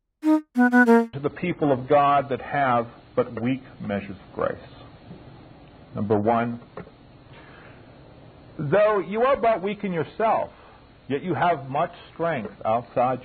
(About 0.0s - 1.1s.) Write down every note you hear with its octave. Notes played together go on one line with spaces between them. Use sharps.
D#4
B3
B3
A#3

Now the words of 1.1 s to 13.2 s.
to the people of God that have but weak measures of grace. Number one, though you are but weak in yourself, yet you have much strength outside